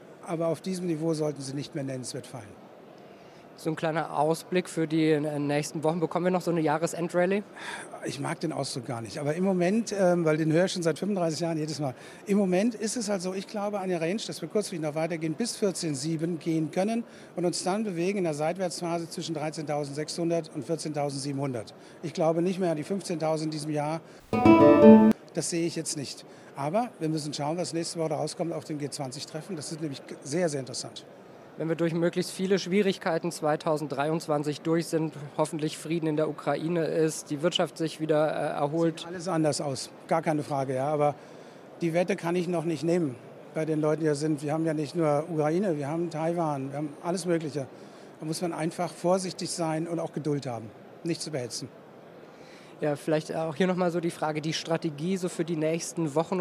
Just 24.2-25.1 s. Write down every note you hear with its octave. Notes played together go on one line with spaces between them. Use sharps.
B3
E4
D3
A3